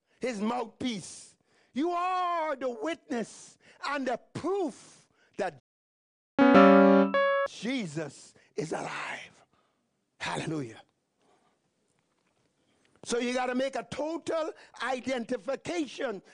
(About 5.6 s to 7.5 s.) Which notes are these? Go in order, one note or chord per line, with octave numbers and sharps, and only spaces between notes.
B3 C#4
G3 C#4 D5 F5 E6
C#5